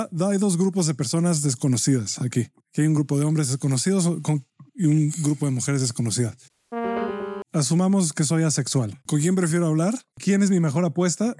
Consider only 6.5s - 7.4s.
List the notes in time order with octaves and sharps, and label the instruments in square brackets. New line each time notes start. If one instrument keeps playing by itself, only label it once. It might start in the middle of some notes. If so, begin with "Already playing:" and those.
[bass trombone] A#3
[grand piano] G3
G#3
G3
G3